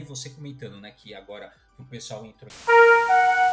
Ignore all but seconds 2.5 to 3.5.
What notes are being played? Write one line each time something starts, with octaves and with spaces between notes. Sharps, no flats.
A#4
F#5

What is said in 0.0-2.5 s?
você comentando, né, que agora o pessoal entrou